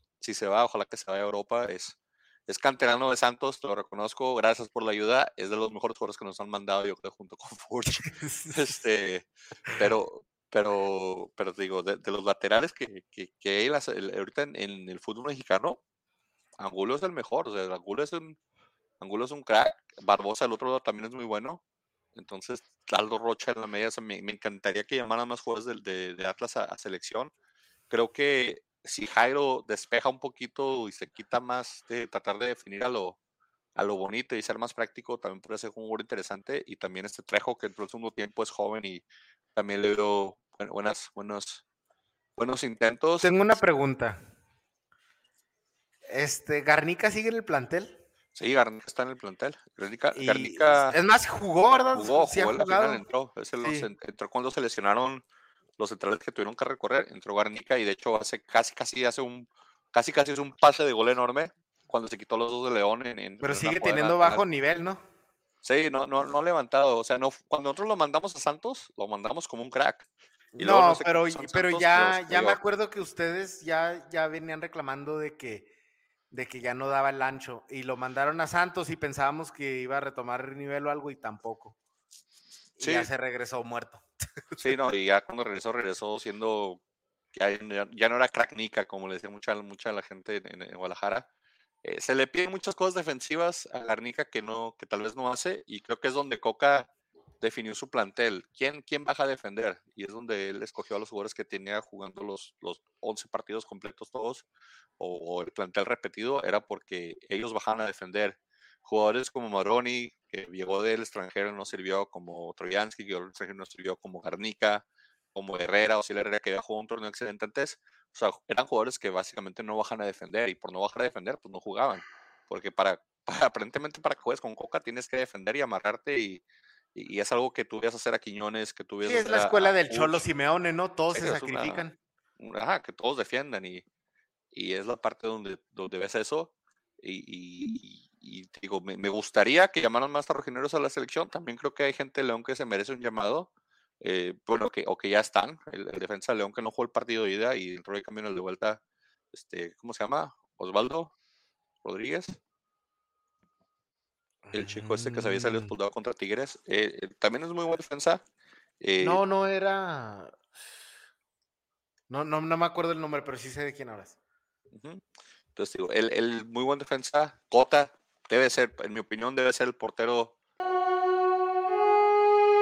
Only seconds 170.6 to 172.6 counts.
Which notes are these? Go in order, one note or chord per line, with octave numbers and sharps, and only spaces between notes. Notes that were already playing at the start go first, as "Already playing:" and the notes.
Already playing: F#4
G#4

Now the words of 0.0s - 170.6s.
Si se va, ojalá que se vaya a Europa. Es, es canterano de Santos, te lo reconozco. Gracias por la ayuda. Es de los mejores jugadores que nos han mandado, yo creo, junto con Furch. este, pero, pero, pero digo, de, los laterales que, que, que hay ahorita en, el fútbol mexicano, Angulo es el mejor, o sea, Angulo es un, Angulo es un crack, Barbosa el otro lado también es muy bueno, entonces Aldo Rocha en la media, me, encantaría que llamaran más jugadores de, de, Atlas a, selección, creo que si Jairo despeja un poquito y se quita más de tratar de definir a lo, a lo bonito y ser más práctico, también puede ser un jugador interesante. Y también este Trejo, que en el segundo tiempo es joven y también le veo buenas, buenos, buenos intentos. Tengo una pregunta. Este, ¿Garnica sigue en el plantel? Sí, Garnica está en el plantel. Garnica, es más, jugó, ¿verdad? Jugó, jugó la final, entró. entró cuando se lesionaron los centrales que tuvieron que recorrer. Entró Garnica y de hecho hace casi, casi hace un, casi, casi es un pase de gol enorme cuando se quitó los dos de León. En, Pero sigue teniendo bajo nivel, ¿no? Sí, no, no, no levantado. O sea, no, cuando nosotros lo mandamos a Santos, lo mandamos como un crack no, pero, pero ya, ya me acuerdo que ustedes ya, ya venían reclamando de que, de que ya no daba el ancho y lo mandaron a Santos y pensábamos que iba a retomar nivel o algo y tampoco. Y ya se regresó muerto. Sí, no, y ya cuando regresó, regresó siendo, ya, ya no era cracknica, como le decía mucha, mucha la gente en, Guadalajara. Eh, se le piden muchas cosas defensivas a Garnica que no, que tal vez no hace, y creo que es donde Coca definió su plantel. ¿Quién, ¿Quién baja a defender? Y es donde él escogió a los jugadores que tenía jugando los, los 11 partidos completos todos, o, el plantel repetido, era porque ellos bajaban a defender. Jugadores como Maroni, que llegó del extranjero no sirvió, como Troyansky, que del extranjero no sirvió, como Garnica. como Herrera o si Herrera que había jugado un torneo excelente antes, o sea, eran jugadores que básicamente no bajan a defender y por no bajar a defender, pues no jugaban. Porque para, aparentemente para que juegues con Coca tienes que defender y amarrarte y, y, es algo que tú a hacer a Quiñones, que tú sí, es la escuela del Cholo Simeone, ¿no? Todos se sacrifican. ajá, que todos defiendan y, y, es la parte donde, donde ves eso. Y, y digo, me, me, gustaría que llamaran más tarrojineros a la selección. También creo que hay gente de León que se merece un llamado. Eh, bueno, que, o que ya están. El, defensa de León que no jugó el partido de ida y el Roy camino de vuelta. Este, ¿Cómo se llama? Osvaldo Rodríguez el chico este que se había salido mm. expulsado contra Tigres. Eh, eh, también es muy buena defensa. Eh, no, no era. No, no, no me acuerdo el nombre, pero sí sé de quién hablas. Entonces digo, el, muy buen defensa, Cota, debe ser, en mi opinión, debe ser el portero